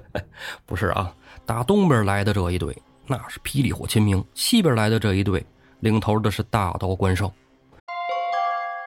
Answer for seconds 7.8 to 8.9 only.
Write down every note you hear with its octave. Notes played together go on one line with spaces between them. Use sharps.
F5 C6
C5 C#6
G5 D6 G#6